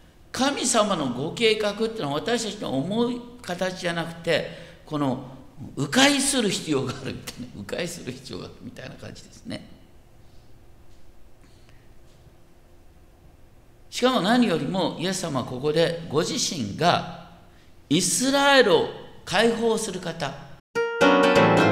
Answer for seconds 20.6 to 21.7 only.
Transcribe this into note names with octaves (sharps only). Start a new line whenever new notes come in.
A#4
F#3 B3 C#4 D4 A#4
B3 C#4 G5 A5 B5
A2 E3 F#3 G3 C4
G#2 F4 C5 C6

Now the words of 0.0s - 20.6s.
神様のご計画っていうのは私たちの思う形じゃなくてこの迂回する必要があるみたいな迂回する必要があるみたいな感じですね。しかも何よりもイエス様はここでご自身がイスラエルを解放する方